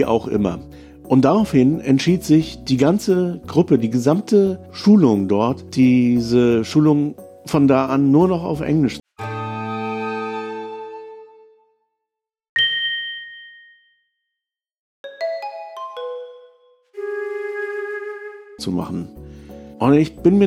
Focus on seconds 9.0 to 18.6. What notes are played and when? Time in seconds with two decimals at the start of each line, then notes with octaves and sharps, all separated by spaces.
9.19 A2 A3 D4 A4 G5 A5 D#6
12.56 A#6 G7
15.04 C#5
15.21 E5
15.42 G#5
15.77 C6
15.97 B4
16.95 G4 G#4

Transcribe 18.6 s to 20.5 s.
zu machen. Und ich bin mir